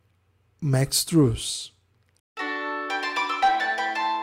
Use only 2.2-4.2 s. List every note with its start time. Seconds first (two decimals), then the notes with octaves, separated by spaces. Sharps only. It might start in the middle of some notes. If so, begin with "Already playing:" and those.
2.37 D4 F#4 A4
2.90 G5 B5
3.03 A5 C6
3.16 B5 D6
3.29 C6 E6
3.42 A3 C4 E4 G5 B5
3.60 F#5 A5
3.78 G5 B5
3.95 A5 C6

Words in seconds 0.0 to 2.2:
Max Struz.